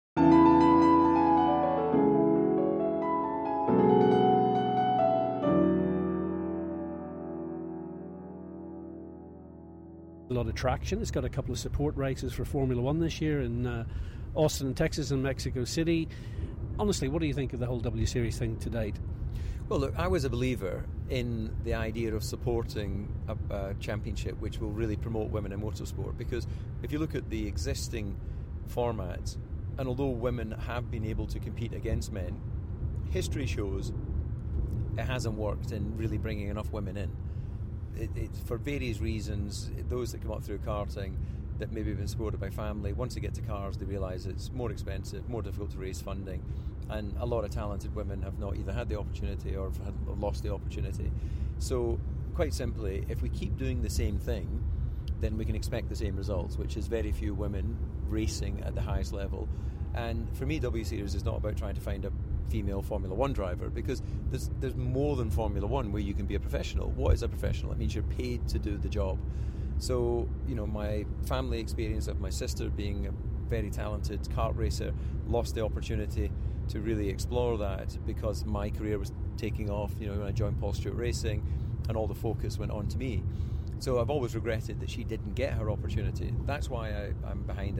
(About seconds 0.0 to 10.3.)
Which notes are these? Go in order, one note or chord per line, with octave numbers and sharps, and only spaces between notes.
E2 C#3 E3 A5
B5
A5
B5
B5
A5
G#5
G#5
F#5
D5
C#5
A4
C#2 C#3 E3 G#4
E4
F#4
C#5
E5
B5
A5
G#5
C#2 B2 F#3 A4
G#4
F#5
F#5
F#5
F#5
F#5
E5
E2 D3 F#3 D5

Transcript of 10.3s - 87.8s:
a lot of traction. It's got a couple of support races for Formula One this year in uh, Austin, Texas, and Mexico City. Honestly, what do you think of the whole W Series thing to date? Well, look, I was a believer in the idea of supporting a, a championship which will really promote women in motorsport because if you look at the existing formats, and although women have been able to compete against men, history shows it hasn't worked in really bringing enough women in. It, it, for various reasons, those that come up through karting that maybe have been supported by family, once they get to cars, they realise it's more expensive, more difficult to raise funding, and a lot of talented women have not either had the opportunity or have lost the opportunity. So quite simply, if we keep doing the same thing, then we can expect the same results, which is very few women racing at the highest level. And for me, W Series is not about trying to find a female Formula One driver because there's there's more than Formula One where you can be a professional. What is a professional? It means you're paid to do the job. So you know, my family experience of my sister being a very talented kart racer lost the opportunity to really explore that because my career was taking off. You know, when I joined Paul Stewart Racing, and all the focus went on to me. So I've always regretted that she didn't get her opportunity. That's why I, am behind